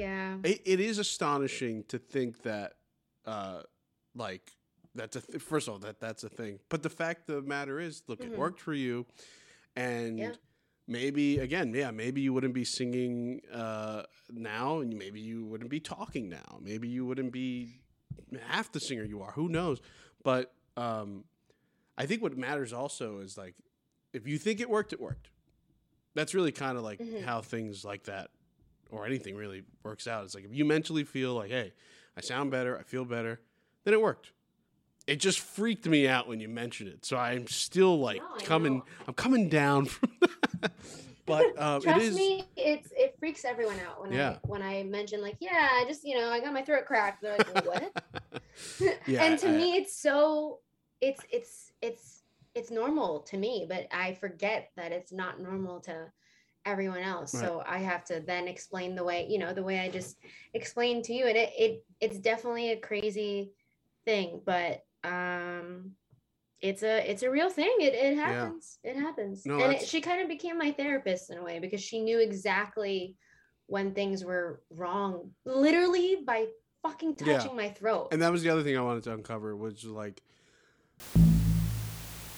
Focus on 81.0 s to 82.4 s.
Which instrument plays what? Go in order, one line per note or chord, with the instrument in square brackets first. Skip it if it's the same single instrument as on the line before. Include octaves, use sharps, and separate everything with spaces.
[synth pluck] A1